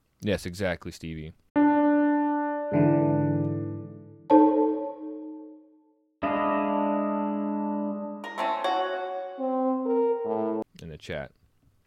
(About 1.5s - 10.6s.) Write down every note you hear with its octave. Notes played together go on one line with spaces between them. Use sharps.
D4
G#2 D3 E3
D#4 A4 C5 C#5 A5
G#3 D4 E4 D#5 F5
A#4
A3 C4 C#4
F#4 C#5
C4
A#4
A2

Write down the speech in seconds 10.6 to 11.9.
in the chat,